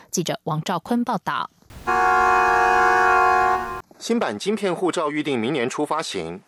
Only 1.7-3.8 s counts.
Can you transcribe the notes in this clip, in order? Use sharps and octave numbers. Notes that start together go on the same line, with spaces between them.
A#3 F4 F#4 G#5